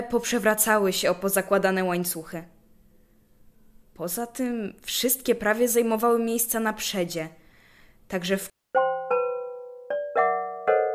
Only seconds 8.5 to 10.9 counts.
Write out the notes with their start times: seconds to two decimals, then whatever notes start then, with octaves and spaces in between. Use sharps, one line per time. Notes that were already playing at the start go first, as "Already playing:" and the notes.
8.75 C5 G5 C6
9.11 B4 A5 B5
9.90 D5
10.16 A#4 D5 E5 F#5 D6
10.67 A4 A#4 C5 C#5 D#5 F#5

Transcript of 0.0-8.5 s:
poprzewracały się o pozakładane łańcuchy. Poza tym wszystkie prawie zajmowały miejsca na przedzie. Także w